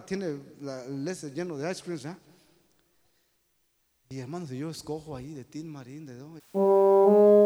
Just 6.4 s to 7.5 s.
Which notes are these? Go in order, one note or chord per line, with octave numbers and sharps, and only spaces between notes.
G3
G#3